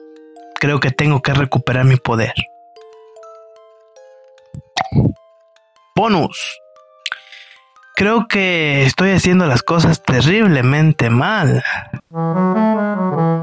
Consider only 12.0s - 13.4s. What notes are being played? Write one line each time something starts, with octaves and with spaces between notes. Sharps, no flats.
E3
F#3
A3
G#3
F#3
D3
E3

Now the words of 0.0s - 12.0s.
Creo que tengo que recuperar mi poder. Bonus. Creo que estoy haciendo las cosas terriblemente mal.